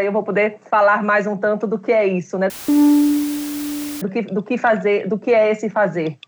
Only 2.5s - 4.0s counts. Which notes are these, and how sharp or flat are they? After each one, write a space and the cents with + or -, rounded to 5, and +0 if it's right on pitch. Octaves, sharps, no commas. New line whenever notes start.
D4 -5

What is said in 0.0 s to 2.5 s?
eu vou poder falar mais um tanto do que é isso, né?